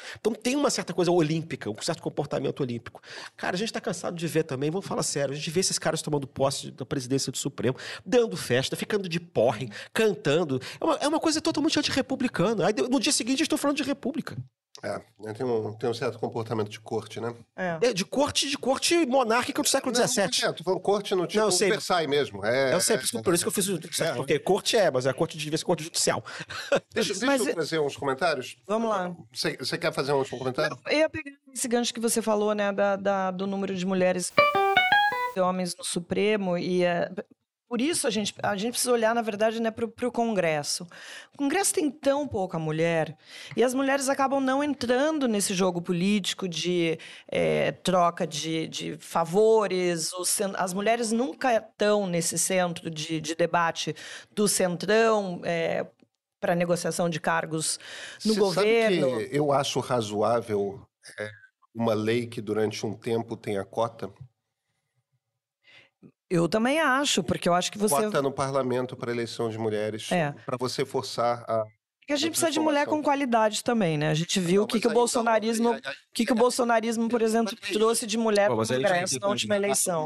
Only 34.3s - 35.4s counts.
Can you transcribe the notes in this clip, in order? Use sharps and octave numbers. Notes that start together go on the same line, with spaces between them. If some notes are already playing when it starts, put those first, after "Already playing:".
D5
G4
F#5
G#5
B4